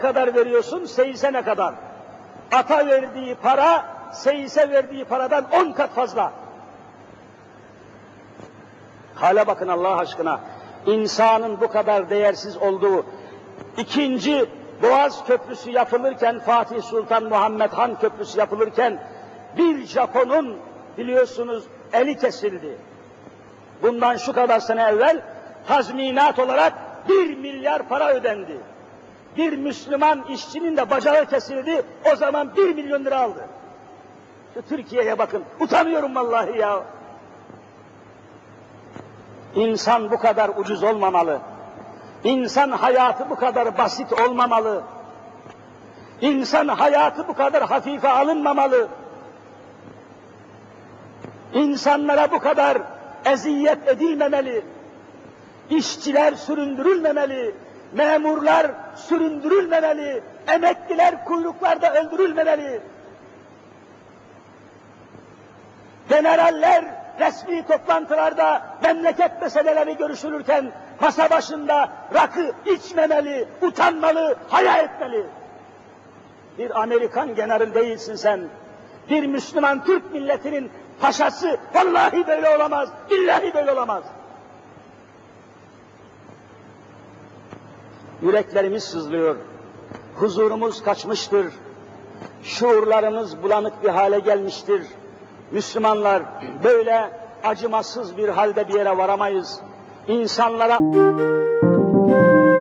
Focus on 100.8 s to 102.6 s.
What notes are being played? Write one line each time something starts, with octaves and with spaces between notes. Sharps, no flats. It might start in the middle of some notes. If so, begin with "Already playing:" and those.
Already playing: D#3
G4
A#4
F3
G3
G3
G3 C5
F3
D#3
D#3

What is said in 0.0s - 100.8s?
kadar veriyorsun, seyise ne kadar? Ata verdiği para, seyise verdiği paradan on kat fazla. Hale bakın Allah aşkına. İnsanın bu kadar değersiz olduğu, ikinci Boğaz Köprüsü yapılırken, Fatih Sultan Muhammed Han Köprüsü yapılırken, bir Japon'un biliyorsunuz eli kesildi. Bundan şu kadar sene evvel tazminat olarak bir milyar para ödendi. Bir Müslüman işçinin de bacağı kesildi, o zaman bir milyon lira aldı. Şu Türkiye'ye bakın, utanıyorum vallahi ya. İnsan bu kadar ucuz olmamalı. İnsan hayatı bu kadar basit olmamalı. İnsan hayatı bu kadar hafife alınmamalı. İnsanlara bu kadar eziyet edilmemeli. İşçiler süründürülmemeli. Memurlar süründürülmemeli. Emekliler kuyruklarda öldürülmemeli. Generaller resmi toplantılarda memleket meseleleri görüşülürken masa başında rakı içmemeli, utanmalı, haya etmeli. Bir Amerikan general değilsin sen. Bir Müslüman Türk milletinin paşası vallahi böyle olamaz, billahi böyle olamaz. Yüreklerimiz sızlıyor, huzurumuz kaçmıştır, şuurlarımız bulanık bir hale gelmiştir. Müslümanlar böyle acımasız bir halde bir yere varamayız. İnsanlara